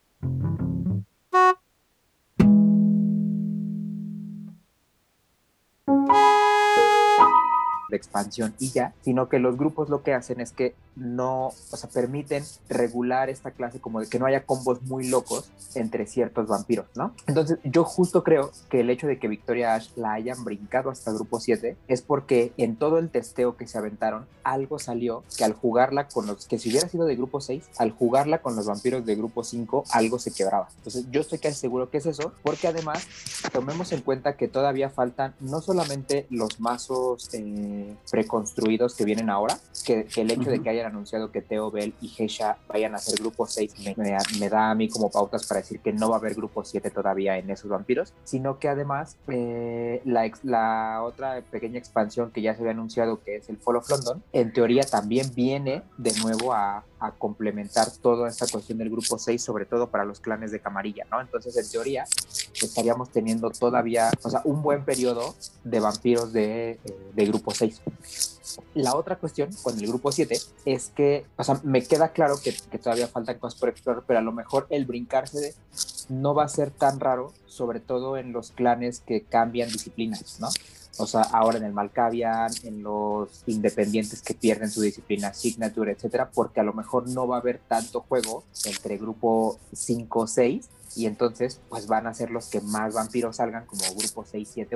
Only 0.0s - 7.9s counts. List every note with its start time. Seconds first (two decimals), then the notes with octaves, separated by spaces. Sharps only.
0.23 F1 C3
0.41 G2 C#3 E3
0.59 G#1 C#2 F3 C4
0.86 G#2 F#3
1.34 F#4
2.40 E3 G#3
5.88 C#4
6.09 G#4 B5
6.77 A#4
7.18 A#5 B5 D#6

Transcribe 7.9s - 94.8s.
de expansión y ya, sino que los grupos lo que hacen es que no, o sea, permiten regular esta clase como de que no haya combos muy locos entre ciertos vampiros, ¿no? Entonces yo justo creo que el hecho de que Victoria Ash la hayan brincado hasta grupo 7 es porque en todo el testeo que se aventaron algo salió que al jugarla con los que si hubiera sido de grupo 6, al jugarla con los vampiros de grupo 5 algo se quebraba. Entonces yo estoy casi seguro que es eso, porque además tomemos en cuenta que todavía faltan no solamente los mazos eh, preconstruidos que vienen ahora, que, que el hecho de que hayan anunciado que Teo Bell y Hesha vayan a ser grupo 6 me, me- me da a mí como pautas para decir que no va a haber grupo 7 todavía en esos vampiros, sino que además eh, la, ex- la otra pequeña expansión que ya se había anunciado que es el Fall of London, en teoría también viene de nuevo a, a complementar toda esta cuestión del grupo 6, sobre todo para los clanes de Camarilla, ¿no? Entonces, en teoría, estaríamos teniendo todavía, o sea, un buen periodo de vampiros de, eh, de grupo 6. La otra cuestión con el grupo 7 es que, o sea, me queda claro que, que todavía faltan cosas por explorar, pero a lo mejor el brincarse de no va a ser tan raro, sobre todo en los clanes que cambian disciplinas, ¿no? O sea, ahora en el Malkavian, en los independientes que pierden su disciplina Signature, etcétera, porque a lo mejor no va a haber tanto juego entre grupo 5 o 6 y entonces pues van a ser los que más vampiros salgan como grupo 6, 7